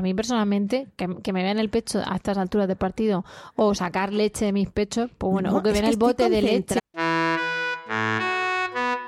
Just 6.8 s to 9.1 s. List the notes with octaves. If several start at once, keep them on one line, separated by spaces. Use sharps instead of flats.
E3
B4
A2
F#4
B3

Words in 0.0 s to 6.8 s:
mí personalmente, que, que me vean el pecho a estas alturas del partido o sacar leche de mis pechos, pues bueno, No, o que que el bote de leche.